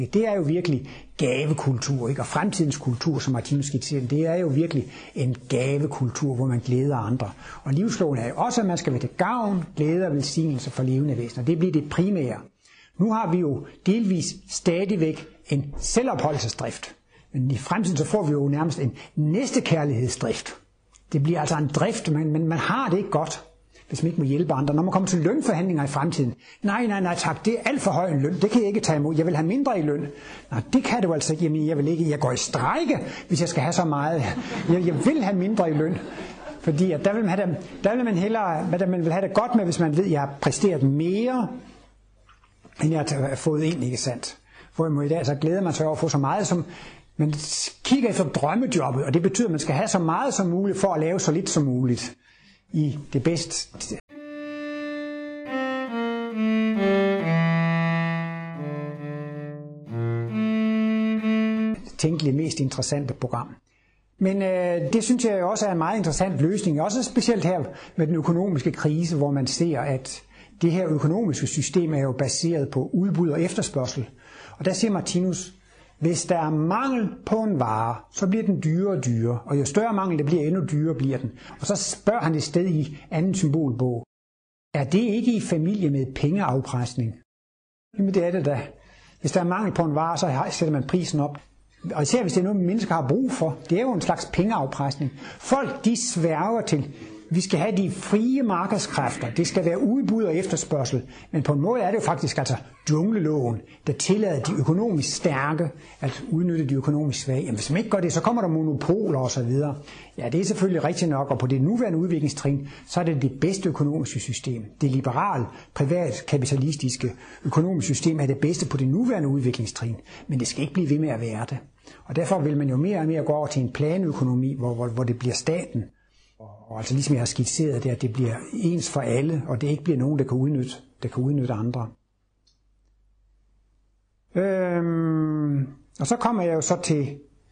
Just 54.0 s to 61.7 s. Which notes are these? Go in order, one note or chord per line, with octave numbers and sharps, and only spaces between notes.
D4
C4
A#3
A3
G3
E3
D3
D3
A#2
A3
A3